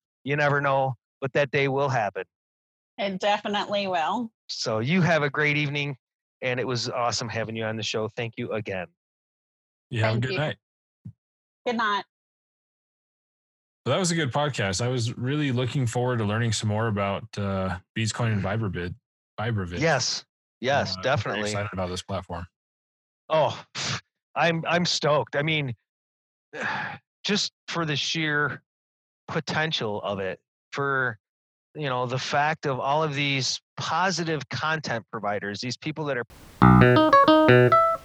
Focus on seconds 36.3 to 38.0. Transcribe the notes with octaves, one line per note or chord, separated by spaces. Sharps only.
B1
B2
D#4
C#5
D#4
B2
E5